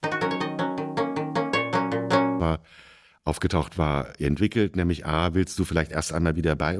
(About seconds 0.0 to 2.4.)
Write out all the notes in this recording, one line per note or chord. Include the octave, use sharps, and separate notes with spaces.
D#3 D#4
F#4
F#3 C#4 A#4
C#5
D#3 D#5
F#3 C#4
D#3
A#3 C#4
D#3
A#3 C#4
A#2 C#5
F#3 A#3 C#4
A#2
F#3 A#3 C#4